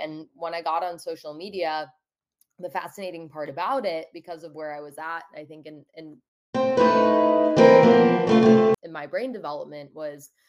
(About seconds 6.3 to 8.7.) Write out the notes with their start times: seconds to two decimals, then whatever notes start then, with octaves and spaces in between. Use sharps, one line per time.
6.54 C4
6.77 A3 D#4 E4 B4
7.57 E3 C4 A#4
7.83 F3 A#3 B3
8.27 C#3 A3 F4
8.43 C3 A3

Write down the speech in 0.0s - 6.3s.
And when I got on social media, the fascinating part about it, because of where I was at, I think in, in,